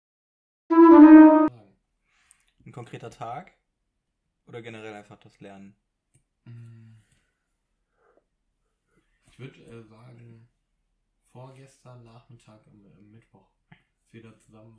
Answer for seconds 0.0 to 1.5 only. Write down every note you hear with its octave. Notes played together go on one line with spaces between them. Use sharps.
E4
E4
D4
D#4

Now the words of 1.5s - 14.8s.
sagen. Ein konkreter Tag? Oder generell einfach das Lernen? Ich würde äh, sagen, vorgestern Nachmittag am, am Mittwoch, als wir da zusammen